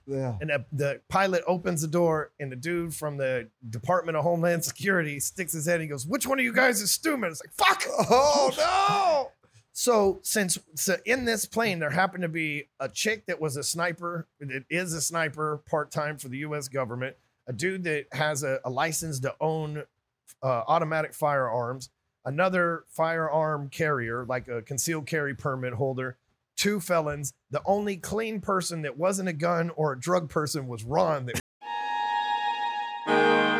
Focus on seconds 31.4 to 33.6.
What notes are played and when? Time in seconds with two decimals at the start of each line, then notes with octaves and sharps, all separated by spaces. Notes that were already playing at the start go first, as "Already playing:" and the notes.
31.65 G#5 A#5
33.07 D#3 G#3 A#3 G5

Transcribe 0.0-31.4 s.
Yeah. And the, the pilot opens the door, and the dude from the Department of Homeland Security sticks his head. And he goes, "Which one of you guys is stupid?" It's like, "Fuck!" Oh no. So since so in this plane there happened to be a chick that was a sniper, that is a sniper part time for the U.S. government, a dude that has a, a license to own uh, automatic firearms, another firearm carrier like a concealed carry permit holder, two felons. The only clean person that wasn't a gun or a drug person was Ron that